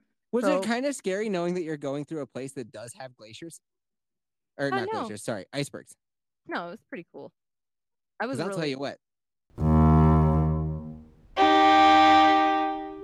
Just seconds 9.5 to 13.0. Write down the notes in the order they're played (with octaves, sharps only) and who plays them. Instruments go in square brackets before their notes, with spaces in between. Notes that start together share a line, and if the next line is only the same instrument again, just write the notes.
[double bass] D#2
[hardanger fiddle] D#4 G4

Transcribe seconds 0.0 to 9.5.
Was So- it kind of scary knowing that you're going through a place that does have glaciers? Or not no. glaciers, sorry, icebergs. No, it was pretty cool. I was I'll tell you what,